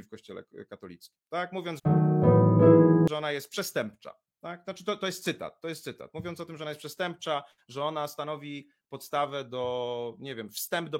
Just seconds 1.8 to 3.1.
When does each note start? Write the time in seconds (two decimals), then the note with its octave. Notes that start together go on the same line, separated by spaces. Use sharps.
1.85 D#3 F#3 A3
2.22 A2 E3 B3 D#4
2.59 G#3 B3 E4 G#4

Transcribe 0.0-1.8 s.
w kościele katolickim, tak, mówiąc,